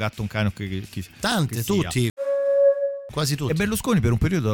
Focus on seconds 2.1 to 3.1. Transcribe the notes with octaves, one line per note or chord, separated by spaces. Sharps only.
C#5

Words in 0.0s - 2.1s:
gatto, un cane che, che, Tante, che tutti,